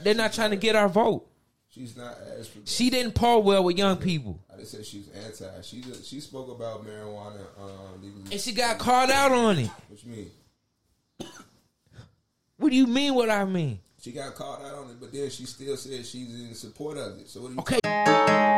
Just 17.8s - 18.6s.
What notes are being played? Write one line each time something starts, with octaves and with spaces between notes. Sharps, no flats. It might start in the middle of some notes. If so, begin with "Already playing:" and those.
G#3
D#4 A4 C#5
G#3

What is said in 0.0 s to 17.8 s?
They're not trying to get our vote. She's not as. progressive. She didn't poll well with young people, I just said she was anti. She just, she spoke about marijuana um, and she got called out on it. What you mean? What do you mean? What I mean? She got called out on it, but then she still said she's in support of it. So you Okay,